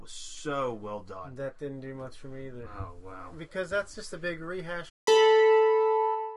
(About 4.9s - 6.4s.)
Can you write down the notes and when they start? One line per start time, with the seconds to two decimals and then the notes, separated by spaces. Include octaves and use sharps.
5.07 A4 B5